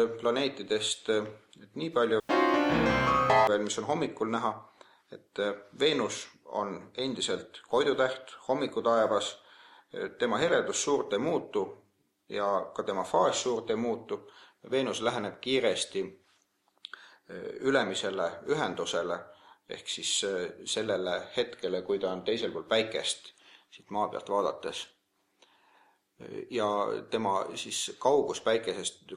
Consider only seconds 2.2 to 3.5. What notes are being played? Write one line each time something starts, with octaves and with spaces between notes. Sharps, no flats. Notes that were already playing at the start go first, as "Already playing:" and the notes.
C#4 D#4 F4 F#4 C5
D4
C#2 E3 A#3
C2 C5
C#6 D#6 E6
G#4 D#5 E5 G5 A5 B5